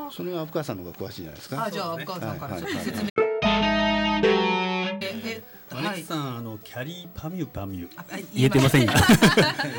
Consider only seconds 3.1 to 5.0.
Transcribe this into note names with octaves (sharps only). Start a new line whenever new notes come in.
A4 A#4 E5
G#1 F3 G#3 A4 D#5 E5 A5
D#4
F#3 G4 A4 B4
A5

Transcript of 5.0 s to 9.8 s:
え、マネさん、あのキャリーパミュパミュ。言えてませんが、言 あの